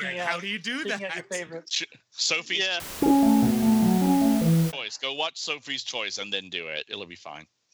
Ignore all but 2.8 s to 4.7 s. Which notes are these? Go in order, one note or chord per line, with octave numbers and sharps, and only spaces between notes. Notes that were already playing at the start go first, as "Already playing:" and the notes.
C#4
A3
B2
A3
F#3
C#4
A3
E3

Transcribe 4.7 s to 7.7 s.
choice. Go watch Sophie's choice and then do it. It'll be fine.